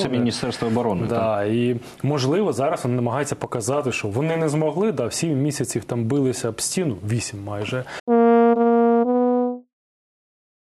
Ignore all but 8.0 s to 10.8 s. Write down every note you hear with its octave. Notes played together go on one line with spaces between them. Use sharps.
A#3
A#3
B3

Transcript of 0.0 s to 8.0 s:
це Міністерство оборони. так. І можливо зараз вони намагаються показати, що вони не змогли, да, сім місяців там билися об стіну, вісім майже.